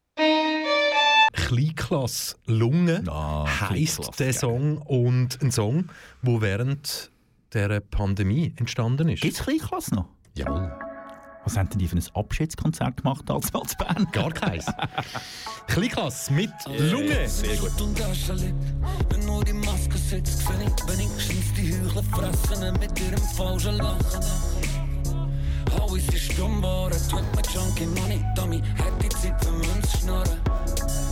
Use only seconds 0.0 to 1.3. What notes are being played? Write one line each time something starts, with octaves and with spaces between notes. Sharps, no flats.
D#4
D5
A5